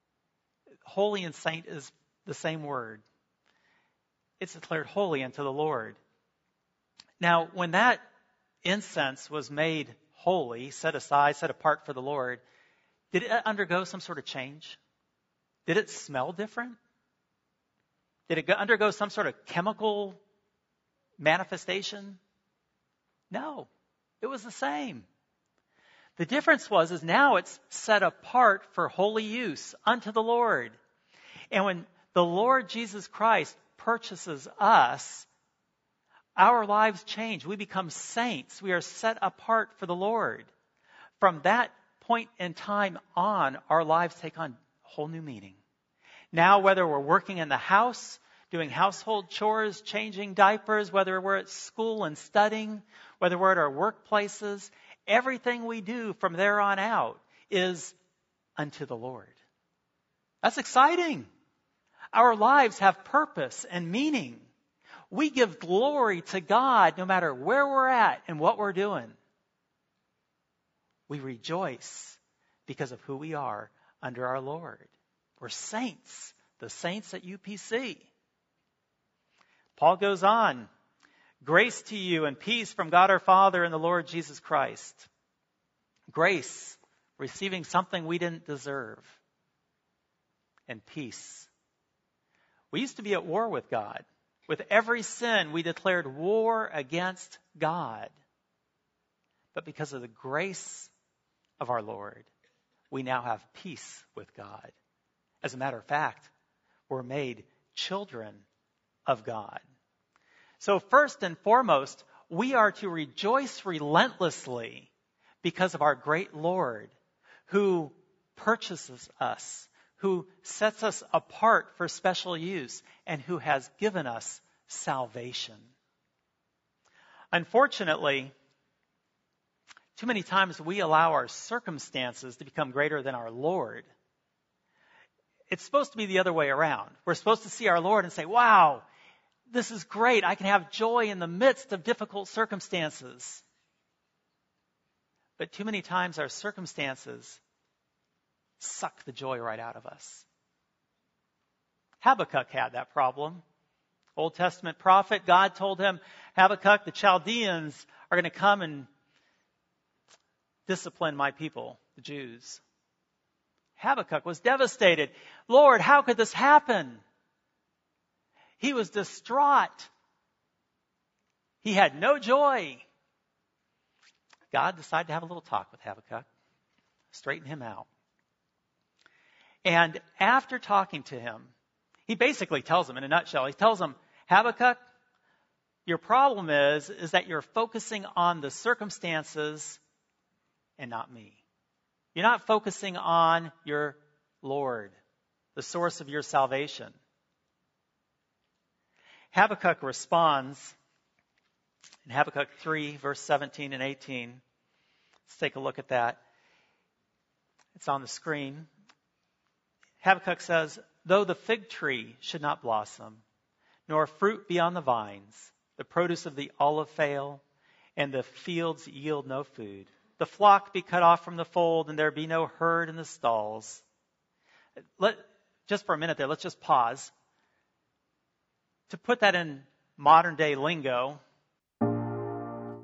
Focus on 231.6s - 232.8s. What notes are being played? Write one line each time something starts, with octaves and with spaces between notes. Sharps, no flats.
A#1 A#2 D4 F4